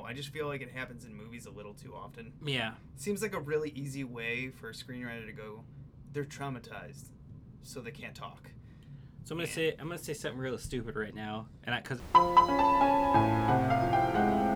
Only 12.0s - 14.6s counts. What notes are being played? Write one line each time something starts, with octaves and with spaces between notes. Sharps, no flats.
F3 B5
B5
C#4
A5
C#4 G#5
A2 G#5
C3 F#5
F5
F3
G5
G#3 F#5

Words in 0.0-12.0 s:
I just feel like it happens in movies a little too often. yeah, Seems like a really easy way for a screenwriter to go, they're traumatized, so they can't talk. so I'm gonna say I'm gonna say something real stupid right now, and I because